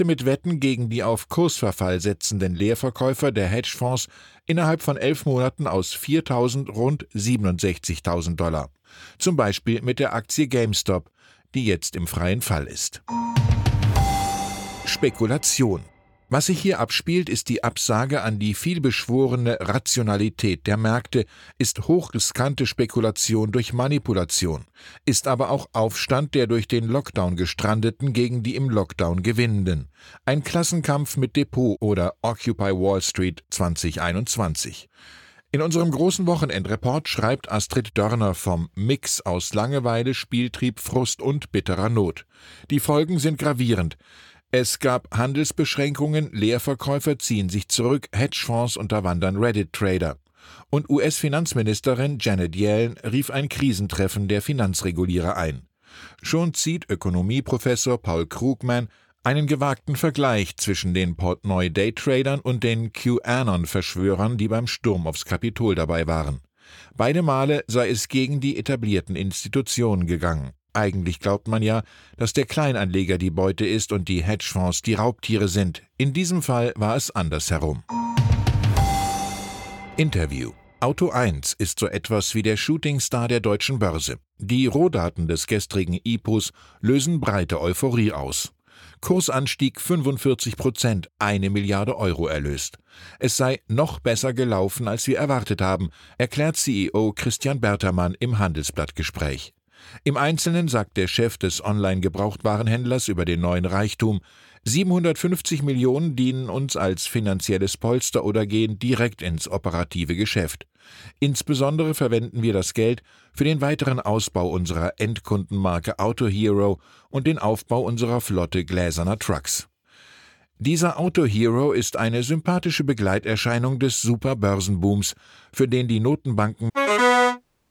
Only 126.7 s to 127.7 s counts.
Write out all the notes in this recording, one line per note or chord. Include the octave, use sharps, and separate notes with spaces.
C#4
G#3
B3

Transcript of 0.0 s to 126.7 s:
mit Wetten gegen die auf Kursverfall setzenden Leerverkäufer der Hedgefonds innerhalb von elf Monaten aus 4.000 rund 67.000 Dollar. Zum Beispiel mit der Aktie GameStop, die jetzt im freien Fall ist. Spekulation. Was sich hier abspielt, ist die Absage an die vielbeschworene Rationalität der Märkte, ist hochriskante Spekulation durch Manipulation, ist aber auch Aufstand der durch den Lockdown gestrandeten gegen die im Lockdown gewinnenden. Ein Klassenkampf mit Depot oder Occupy Wall Street 2021. In unserem großen Wochenendreport schreibt Astrid Dörner vom Mix aus Langeweile, Spieltrieb, Frust und bitterer Not. Die Folgen sind gravierend. Es gab Handelsbeschränkungen, Leerverkäufer ziehen sich zurück, Hedgefonds unterwandern Reddit-Trader. Und US-Finanzministerin Janet Yellen rief ein Krisentreffen der Finanzregulierer ein. Schon zieht Ökonomieprofessor Paul Krugman einen gewagten Vergleich zwischen den Portnoy Daytradern und den QAnon-Verschwörern, die beim Sturm aufs Kapitol dabei waren. Beide Male sei es gegen die etablierten Institutionen gegangen. Eigentlich glaubt man ja, dass der Kleinanleger die Beute ist und die Hedgefonds die Raubtiere sind. In diesem Fall war es andersherum. Interview Auto 1 ist so etwas wie der Shootingstar der deutschen Börse. Die Rohdaten des gestrigen IPOs lösen breite Euphorie aus. Kursanstieg 45 Prozent, eine Milliarde Euro erlöst. Es sei noch besser gelaufen, als wir erwartet haben, erklärt CEO Christian Bertermann im Handelsblattgespräch. Im Einzelnen sagt der Chef des Online-Gebrauchtwarenhändlers über den neuen Reichtum, 750 Millionen dienen uns als finanzielles Polster oder gehen direkt ins operative Geschäft. Insbesondere verwenden wir das Geld für den weiteren Ausbau unserer Endkundenmarke Auto Hero und den Aufbau unserer Flotte gläserner Trucks. Dieser Auto Hero ist eine sympathische Begleiterscheinung des Superbörsenbooms, für den die Notenbanken